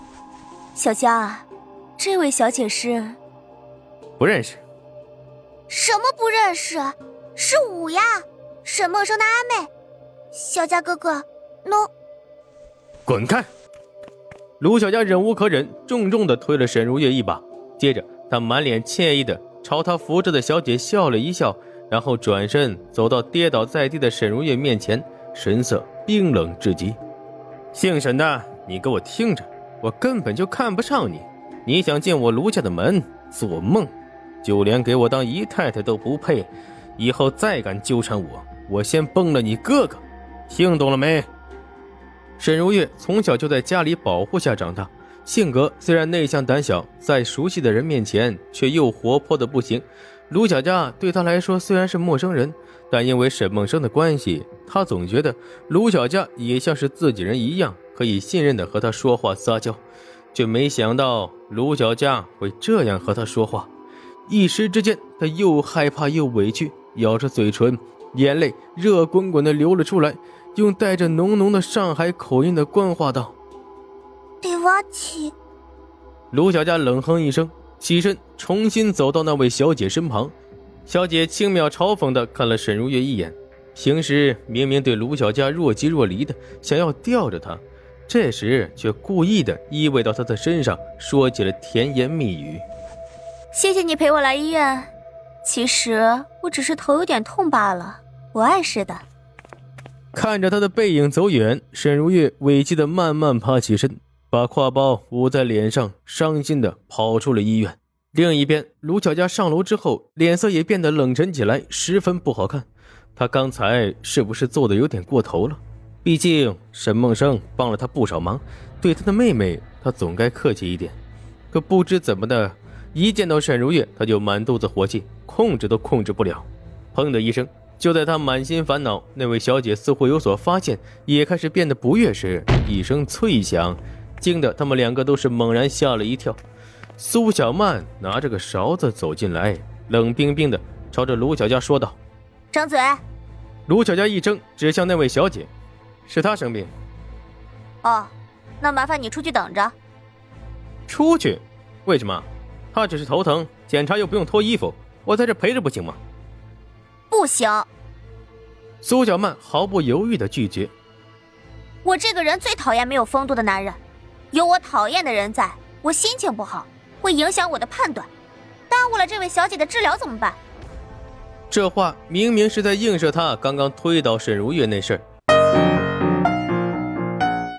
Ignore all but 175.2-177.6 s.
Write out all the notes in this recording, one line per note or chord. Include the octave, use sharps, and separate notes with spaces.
F#1 D#5
F2 D3 F#3
F#1
F2 D3 F#3
B1 F5
A#2 F3
B1
A#2 F3
A#1 F#5